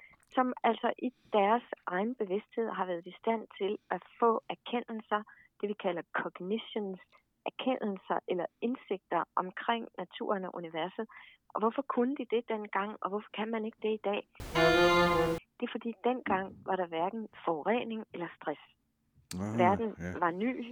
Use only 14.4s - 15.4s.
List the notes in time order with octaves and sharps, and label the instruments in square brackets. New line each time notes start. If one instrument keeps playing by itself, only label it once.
[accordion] E3 [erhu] F4
[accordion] F3
F3
E3